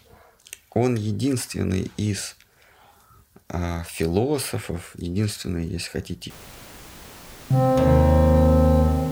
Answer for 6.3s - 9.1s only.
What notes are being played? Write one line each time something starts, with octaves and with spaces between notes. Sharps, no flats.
C3 C4
D#2